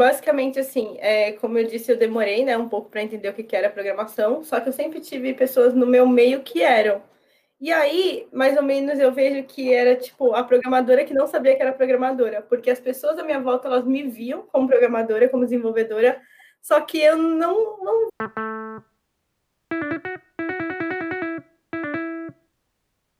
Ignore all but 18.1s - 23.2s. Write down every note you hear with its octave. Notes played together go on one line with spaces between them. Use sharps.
A3
A3
E4
D4
E4
F#4
E4
F#4
E4
F#4
E4
F#4
E4
F#4
E4
E4
D4
E4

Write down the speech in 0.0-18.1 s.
basicamente assim, é, como eu disse, eu demorei né, um pouco para entender o que, que era programação, só que eu sempre tive pessoas no meu meio que eram. E aí, mais ou menos, eu vejo que era tipo a programadora que não sabia que era programadora, porque as pessoas à minha volta elas me viam como programadora, como desenvolvedora, só que eu não, não